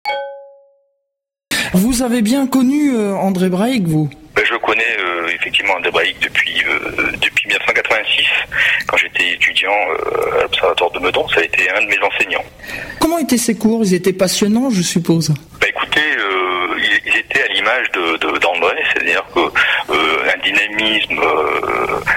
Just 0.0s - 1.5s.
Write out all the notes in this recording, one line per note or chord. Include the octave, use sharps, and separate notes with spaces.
C#5 G#5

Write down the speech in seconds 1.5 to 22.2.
Vous avez bien connu euh, André Braic, vous ben, Je connais euh, effectivement André Braic depuis, depuis 1986 quand j'étais étudiant à l'Observatoire de Meudon. Ça a été un de mes enseignants. Comment étaient ces cours? Ils étaient passionnants, je suppose? Bah écoutez, euh, ils étaient à l'image d'André, c'est-à-dire que euh, un dynamisme euh,